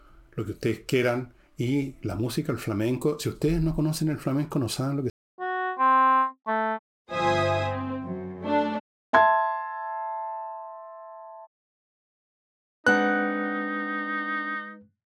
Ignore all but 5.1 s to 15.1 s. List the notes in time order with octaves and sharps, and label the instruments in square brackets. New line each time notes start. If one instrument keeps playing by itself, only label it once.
[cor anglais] F#4
C4
A3
[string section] G1 F3 C5 E5 G#5 D#6
C4
F#2
A3 D4
[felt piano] E5 A5 C6 G#6
[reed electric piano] G#3 B4 [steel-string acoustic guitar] C4 D4 F#5 [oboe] D#4 [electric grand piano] F#6